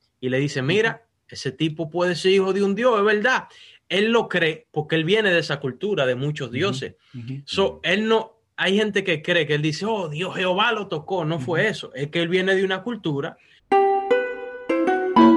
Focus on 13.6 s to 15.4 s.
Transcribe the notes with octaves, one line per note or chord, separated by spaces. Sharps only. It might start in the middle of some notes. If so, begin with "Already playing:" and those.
G4
B4
E4 C5
F#4
A#3 E4 C#5 B5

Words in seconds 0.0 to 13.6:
Y le dice, mira, ese tipo puede ser hijo de un dios, es verdad. Él lo cree porque él viene de esa cultura de muchos dioses. So, él no, hay gente que cree que él dice, oh, Dios Jehová lo tocó. No fue eso. Es que él viene de una cultura